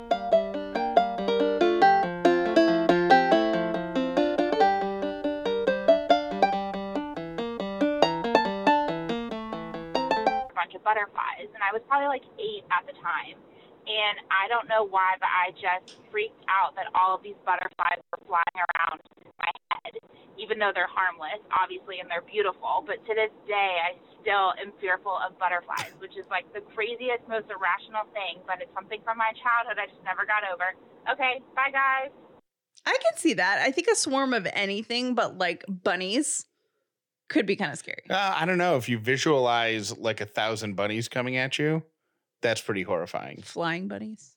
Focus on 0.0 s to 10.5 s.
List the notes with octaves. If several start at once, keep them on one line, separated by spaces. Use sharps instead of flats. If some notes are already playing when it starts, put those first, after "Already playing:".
Already playing: A#3
G3 F5
G3 E5
D4
A#3 G5
G3 F5
G3
A#4
D4
A3 F4
F3 G4
F3
C4 F4
A3
E4
F3
F3 F4
C4 G4
A3 E4
F3
F3
C4
D4 F4
D4 F4
A4
G3 G4
G3
D4
D4
G3 A#4
G3 C5
D4 E5
D4 F5
G3
G5
G3
G3
D4
E3
A#3
G3
D4
E3 A#5
A#3
A5
G3
D4 A5
E3
A#3
A3
E3
E3
C4 A#5
A5
A3
G5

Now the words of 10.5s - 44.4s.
are a bunch of butterflies. And I was probably like eight at the time, and I don't know why, but I just freaked out that all of these butterflies were flying around my head, even though they're harmless, obviously, and they're beautiful. But to this day, I still am fearful of butterflies, which is like the craziest, most irrational thing, but it's something from my childhood I just never got over. Okay, bye, guys. I can see that. I think a swarm of anything but like bunnies could be kind of scary. Uh, I don't know. If you visualize like a thousand bunnies coming at you, that's pretty horrifying. Flying bunnies?